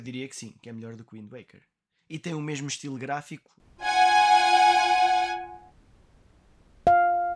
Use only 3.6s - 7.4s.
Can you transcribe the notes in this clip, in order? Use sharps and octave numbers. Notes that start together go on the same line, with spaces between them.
F4 F#5 G#5
F5